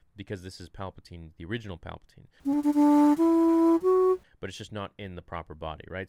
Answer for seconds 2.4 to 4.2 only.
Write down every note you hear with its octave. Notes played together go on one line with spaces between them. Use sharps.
C#4
D4
D4
D4
E4
F#4